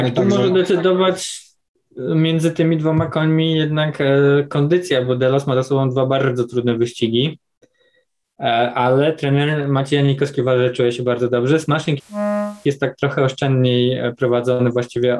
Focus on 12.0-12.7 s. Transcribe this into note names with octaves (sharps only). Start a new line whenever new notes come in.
G#3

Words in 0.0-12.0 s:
Tak, tu także... może decydować między tymi dwoma końmi jednak kondycja, bo Delos ma za sobą dwa bardzo trudne wyścigi ale trener Maciej Janikowski uważa, że czuje się bardzo dobrze. Smashing